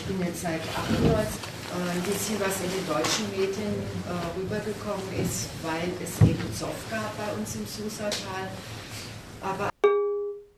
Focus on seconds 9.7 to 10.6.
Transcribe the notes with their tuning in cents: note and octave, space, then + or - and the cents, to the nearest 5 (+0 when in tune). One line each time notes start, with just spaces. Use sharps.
G#4 -30